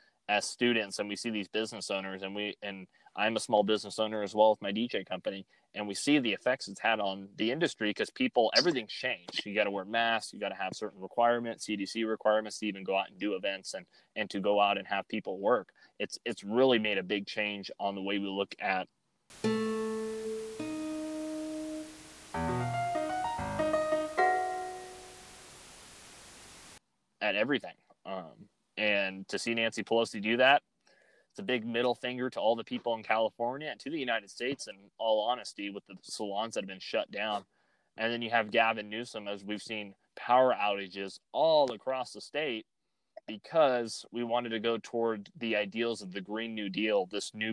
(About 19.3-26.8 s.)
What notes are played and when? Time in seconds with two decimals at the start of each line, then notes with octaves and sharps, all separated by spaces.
19.44 A3
20.59 D#4
22.34 E2
22.48 B2
22.60 F5
22.74 F5
22.95 D#4
23.09 F#5
23.24 A#5
23.38 G#1
23.59 D#4
23.73 D#5
23.92 D#4
24.18 F#4 G#4 B4 D5 E5 F#5